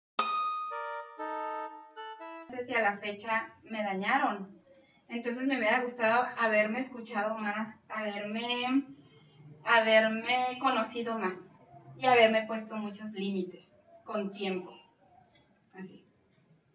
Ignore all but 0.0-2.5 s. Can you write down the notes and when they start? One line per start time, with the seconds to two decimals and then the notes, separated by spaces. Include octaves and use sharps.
0.19 D#6
0.71 A#4 D5
1.19 D#4 A4
1.96 A4 F#6
2.20 E4 E5